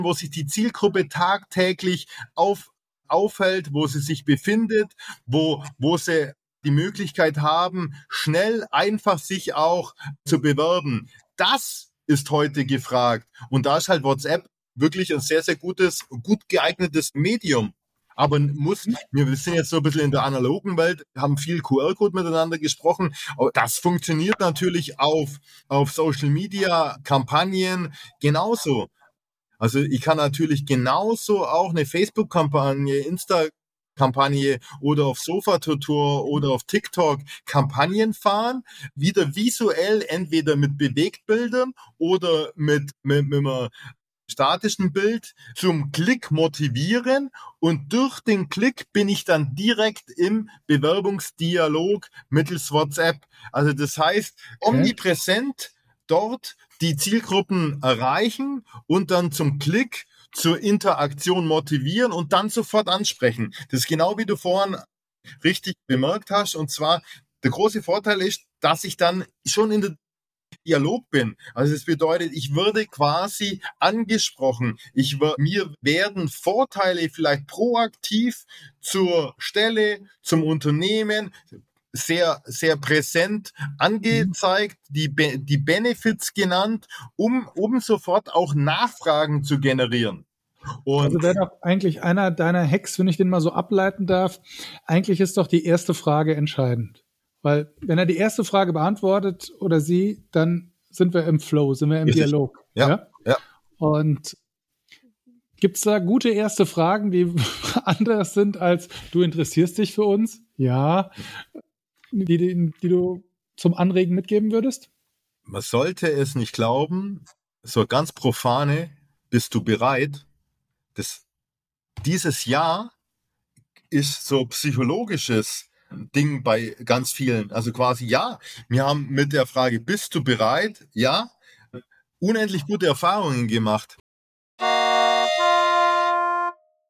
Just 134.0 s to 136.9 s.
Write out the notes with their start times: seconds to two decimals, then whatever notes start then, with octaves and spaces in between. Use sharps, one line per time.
134.61 A#3 F#4 D#5 F5
135.39 F4